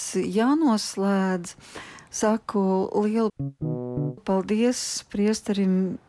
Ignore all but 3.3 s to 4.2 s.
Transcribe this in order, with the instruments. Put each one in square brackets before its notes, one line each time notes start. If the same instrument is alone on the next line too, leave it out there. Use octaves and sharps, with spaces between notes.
[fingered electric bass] C#3
[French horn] B2 [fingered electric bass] D#3
[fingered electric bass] D3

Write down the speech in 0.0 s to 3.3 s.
jānoslēdz. Saku lielu